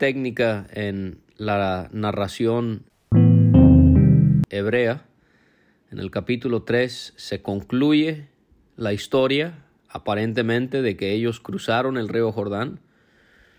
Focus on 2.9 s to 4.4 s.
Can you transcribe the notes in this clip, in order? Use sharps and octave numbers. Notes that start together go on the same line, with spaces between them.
A2 E3 B3
E2 C3 D#3 F#3 C4
C3 D#3 G3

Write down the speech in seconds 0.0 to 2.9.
técnica en la narración